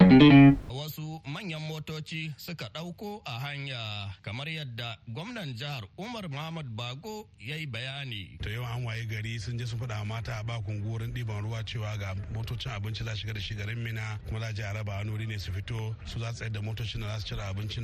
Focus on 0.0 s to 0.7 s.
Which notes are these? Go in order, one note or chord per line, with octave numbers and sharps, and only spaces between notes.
F#2
C3
D3
C#3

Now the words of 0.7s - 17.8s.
wasu manyan motoci suka ɗauko a hanya kamar yadda gwamnan jihar umar muhammad bago ya yi bayani. To yau an waye gari sun je sun faɗa mata a ba kungurin ɗiban ruwa cewa ga motocin abinci za shiga da shi garin mina kuma za a raba wani ne su fito su za su da motocin da za su cire abincin